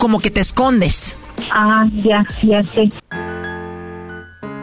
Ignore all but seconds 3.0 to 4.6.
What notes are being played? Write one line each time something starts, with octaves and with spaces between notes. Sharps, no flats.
F2 F3 A3 G#6
F#6
G#6
F#6
C#3 G#3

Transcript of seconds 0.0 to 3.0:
como que te escondes. Ah, ya, ya sé.